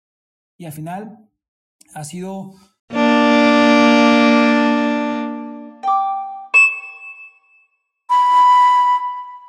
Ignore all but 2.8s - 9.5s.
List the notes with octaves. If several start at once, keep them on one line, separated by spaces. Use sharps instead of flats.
A#3 D4
G5 D6
C#6 E7
B5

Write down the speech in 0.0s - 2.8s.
Y al final ha sido